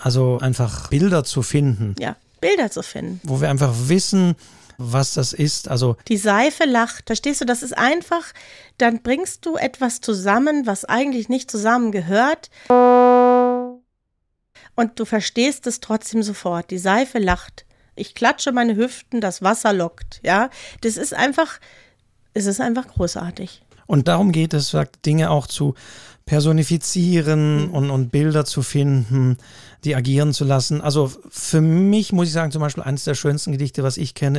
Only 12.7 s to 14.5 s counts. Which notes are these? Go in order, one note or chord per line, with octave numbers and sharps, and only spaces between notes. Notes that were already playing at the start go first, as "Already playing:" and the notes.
Already playing: B3